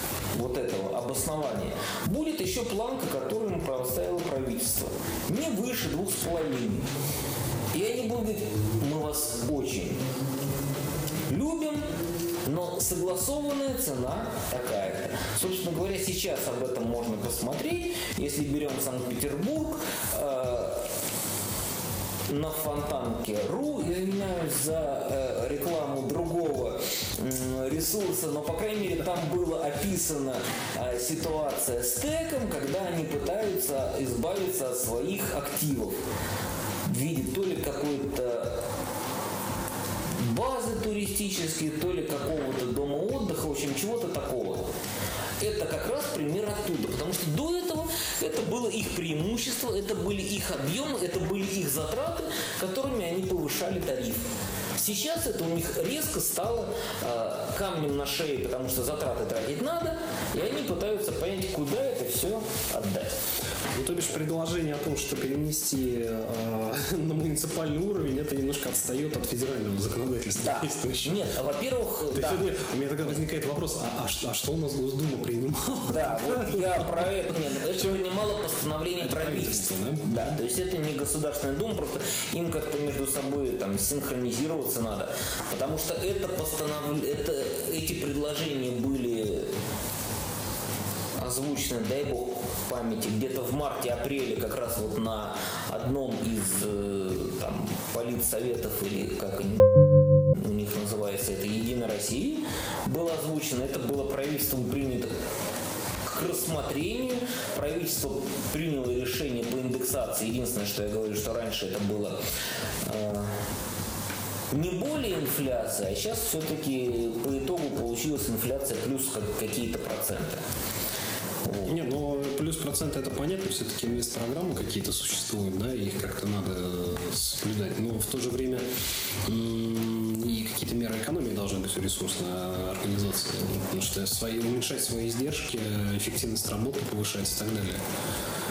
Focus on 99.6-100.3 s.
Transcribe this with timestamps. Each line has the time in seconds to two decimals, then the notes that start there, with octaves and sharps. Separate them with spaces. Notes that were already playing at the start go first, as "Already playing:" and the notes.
Already playing: G2 C5
99.76 D3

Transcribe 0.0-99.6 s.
вот этого обоснования будет еще планка, которую ему поставило правительство. Не выше двух с половиной. И они будут мы вас очень любим, но согласованная цена такая-то. Собственно говоря, сейчас об этом можно посмотреть. Если берем Санкт-Петербург, э, на фонтанке ру, извиняюсь за э, рекламу другого э, ресурса, но по крайней мере там была описана э, ситуация с ТЭКом, когда они пытаются избавиться от своих активов виде то ли какой-то базы туристические, то ли какого-то дома отдыха, в общем, чего-то такого. Это как раз пример оттуда, потому что до этого это было их преимущество, это были их объемы, это были их затраты, которыми они повышали тариф. Сейчас это у них резко стало э, камнем на шее, потому что затраты тратить надо, и они пытаются понять, куда это все отдать. Ну, то бишь предложение о том, что перенести э, на муниципальный уровень, это немножко отстает от федерального законодательства. Да. Нет, а, во-первых, да. есть, у меня тогда возникает вопрос, а, а ш- а что у нас Госдума принимала? Да, вот я про это, нет, это принимало постановление правительства. правительство, да? Да, то есть это не Государственная Дума, просто им как-то между собой там синхронизироваться надо. Потому что это постановление, это, эти предложения были озвучены, дай бог памяти, где-то в марте-апреле как раз вот на одном из э, там, политсоветов или как у